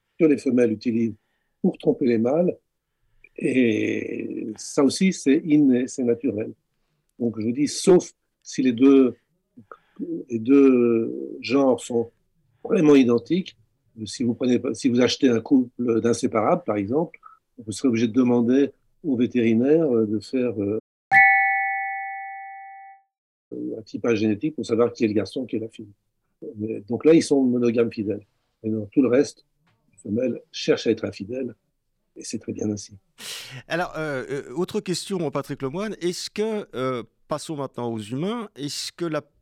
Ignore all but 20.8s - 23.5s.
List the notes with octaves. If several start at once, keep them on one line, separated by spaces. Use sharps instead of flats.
G5 A6 B6 C#7